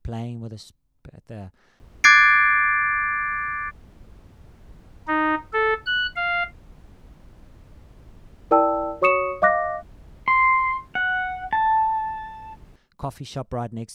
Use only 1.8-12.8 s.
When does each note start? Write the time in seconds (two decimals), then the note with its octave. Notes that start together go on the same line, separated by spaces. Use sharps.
2.04 D6 F#6 G#6 A6 C7 D7
5.08 D#4
5.53 A4
5.86 F#6
6.16 F5
8.51 E4 A#4 D5 G5 A5 E6
9.01 F#4 C#5 C#6 D#6 C#7 E7
9.42 D#5 F5 D6 F#6 A#6
10.28 C6
10.95 F#5
11.53 A5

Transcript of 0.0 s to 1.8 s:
playing with us at the